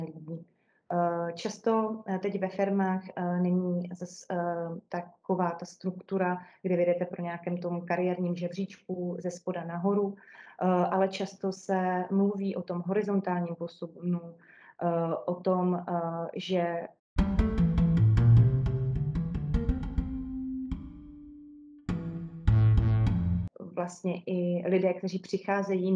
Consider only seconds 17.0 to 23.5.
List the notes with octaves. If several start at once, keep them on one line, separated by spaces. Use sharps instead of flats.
G3
A3
E3
E3
A2
A#2
C3
C3
D3
E3
D3
A#3
C4
C4
C4
D4
E3
A2
A2
F2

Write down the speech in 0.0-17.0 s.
lidí. Eh, často eh, teď ve firmách eh, není zase taková ta struktura, kdy vyjdete pro nějakém tom kariérním žebříčku ze spoda nahoru, ale často se mluví o tom horizontálním posunu, o tom, že